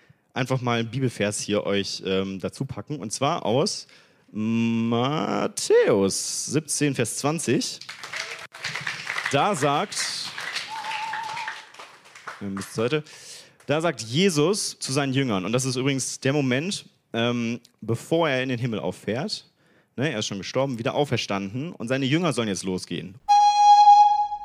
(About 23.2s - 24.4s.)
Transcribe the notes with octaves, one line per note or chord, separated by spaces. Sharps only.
G#5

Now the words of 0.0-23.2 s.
einfach mal einen Bibelvers hier euch ähm, dazu packen. Und zwar aus Matthäus 17, Vers 20. Da sagt, bis heute, da sagt Jesus zu seinen Jüngern, und das ist übrigens der Moment, ähm, bevor er in den Himmel auffährt, ne, er ist schon gestorben, wieder auferstanden, und seine Jünger sollen jetzt losgehen.